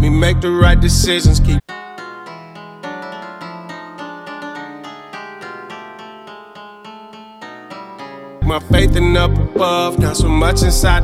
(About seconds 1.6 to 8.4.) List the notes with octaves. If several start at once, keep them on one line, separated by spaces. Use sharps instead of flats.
G#3 F#4
B2 F4
E3 E4
G#3
F#3 D4
E4
A3
F4
F3 E4
F3 D#4
G#3 D4
G#3 D4
D4
D3 D#4
A3 G#4
G#3 G4
B2 F4
A3 G4
A3
G#3
G#3
A3
A3
B2 D#4
G3 E4
C#3 G#4